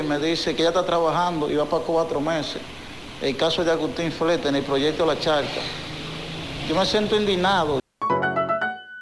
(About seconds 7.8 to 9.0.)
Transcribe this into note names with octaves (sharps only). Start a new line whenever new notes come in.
C#6
F#2 C#3 F#3 C#4 E4 B4 B5
F#5 F#6
E5 E6
E5 E6
F#5 F#6